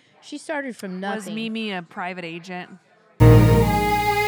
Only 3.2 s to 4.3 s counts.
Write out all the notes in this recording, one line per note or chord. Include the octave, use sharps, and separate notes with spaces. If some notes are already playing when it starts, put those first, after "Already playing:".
Already playing: A#1 G#2 D#3 A#4
G#4